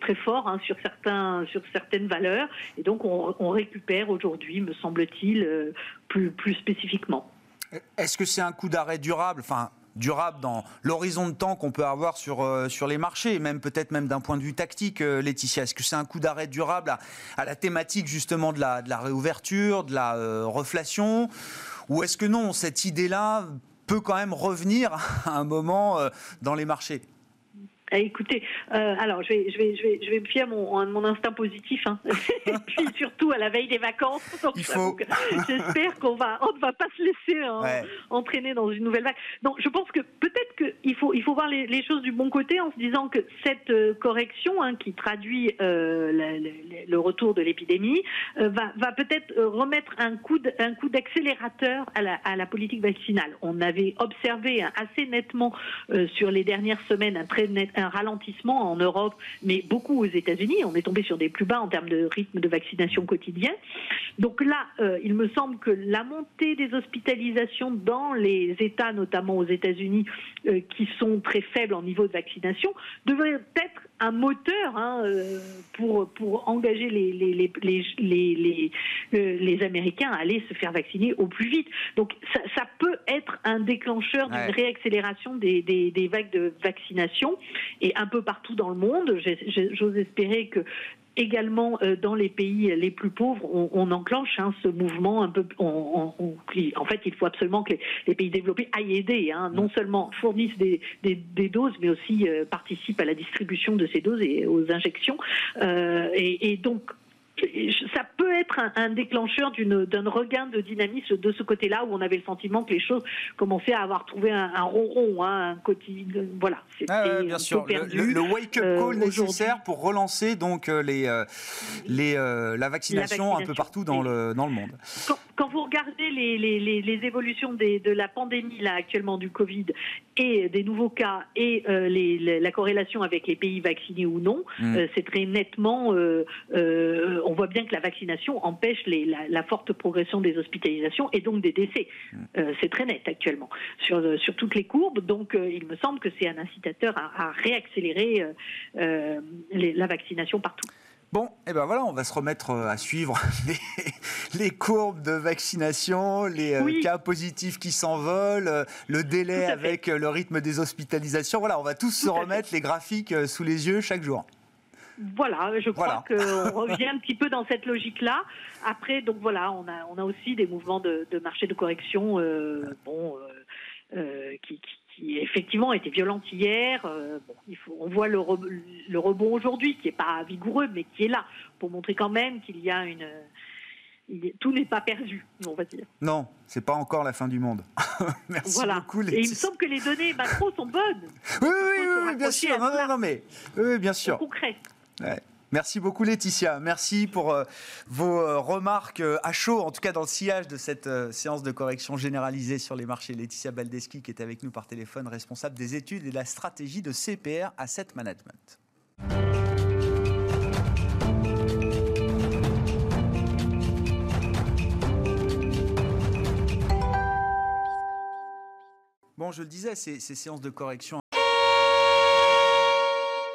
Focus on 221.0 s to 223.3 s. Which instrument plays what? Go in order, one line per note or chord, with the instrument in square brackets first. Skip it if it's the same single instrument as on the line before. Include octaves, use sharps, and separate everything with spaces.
[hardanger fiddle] A#4 C#5